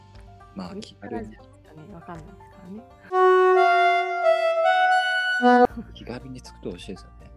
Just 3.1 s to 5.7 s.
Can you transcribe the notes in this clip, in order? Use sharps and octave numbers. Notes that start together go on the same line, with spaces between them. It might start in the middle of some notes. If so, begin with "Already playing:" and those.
F#4
F5
E5
F#5
F#6
B3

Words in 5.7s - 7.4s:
気軽に作ってほしいですよね。